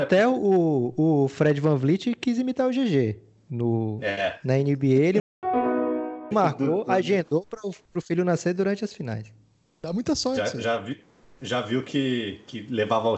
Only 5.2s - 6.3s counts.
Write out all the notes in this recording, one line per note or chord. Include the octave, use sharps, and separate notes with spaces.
F#4
B3
D#4